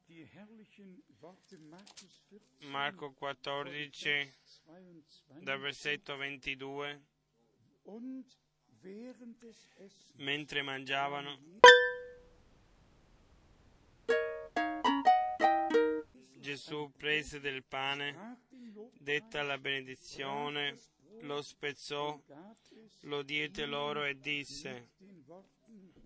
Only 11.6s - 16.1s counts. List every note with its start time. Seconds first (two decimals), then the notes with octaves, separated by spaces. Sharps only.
11.64 B4 G6 A6
14.09 A#4 C#5 D#5
14.56 D#4 C#5 F5
14.84 C#4 C5 A#5 B5
15.05 D#5 F#5
15.40 E4 D#5 F#5 G5
15.70 D#4 A#4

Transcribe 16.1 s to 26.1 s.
Gesù prese del pane, detta la benedizione, lo spezzò, lo diede loro e disse,